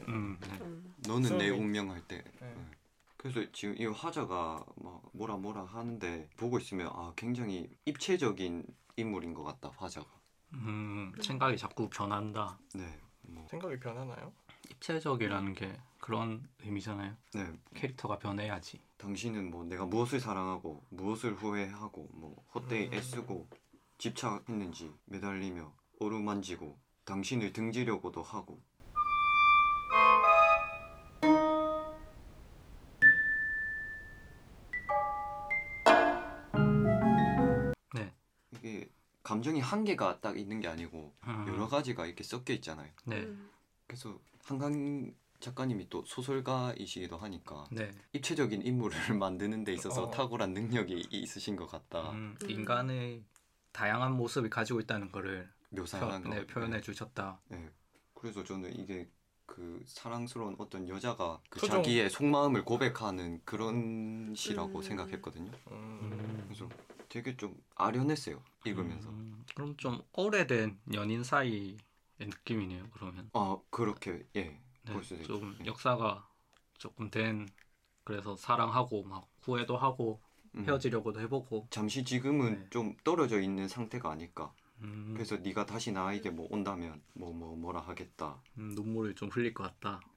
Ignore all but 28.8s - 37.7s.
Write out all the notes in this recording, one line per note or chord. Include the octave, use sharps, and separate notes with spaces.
D6
A3 B4 C5 C6 C#6 D#6
D5 E5 G#5 D#6
D#4
A6
B6
D5 G#5 D6
C7
D4 F4 E5 F#6 G#6
C#2 B2 D3 G#3 G#4 F6
A#2 F#3 E5 F5
C3 A3 G#5
C#2 C#3 A#6
B3 C4